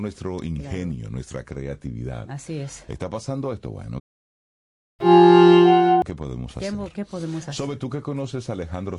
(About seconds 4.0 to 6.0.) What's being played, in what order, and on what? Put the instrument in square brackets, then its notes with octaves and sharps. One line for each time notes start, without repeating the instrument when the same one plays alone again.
[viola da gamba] F3 F4 [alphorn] G4 [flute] G#5
[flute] F#5